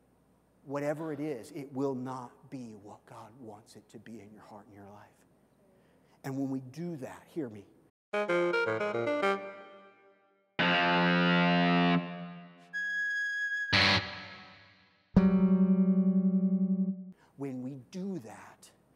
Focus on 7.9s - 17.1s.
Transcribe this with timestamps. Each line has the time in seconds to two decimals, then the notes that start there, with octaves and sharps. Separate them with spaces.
8.13 G#3
8.29 F3
8.53 A#4
8.66 A2
8.80 G#3
8.94 A#2
9.06 D4
9.22 G3
10.59 F2 F3
12.74 G#6
13.73 G2 F#3
15.16 F#3 G3